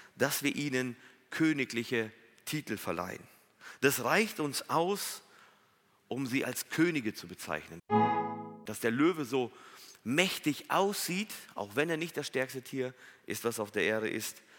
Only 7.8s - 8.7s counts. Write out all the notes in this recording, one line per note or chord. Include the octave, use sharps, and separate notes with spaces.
A2 E3 B3 G#4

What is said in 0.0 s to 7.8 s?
dass wir ihnen königliche Titel verleihen. Das reicht uns aus, um sie als Könige zu bezeichnen.